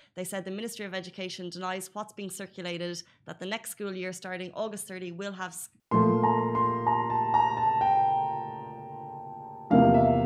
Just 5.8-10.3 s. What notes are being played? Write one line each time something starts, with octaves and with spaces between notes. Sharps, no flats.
A#2 F3 A3 C6
A#5
C6
A#5
A5
A#5
A5
G5
E2 C3 F3 A#3 E4 F5
E5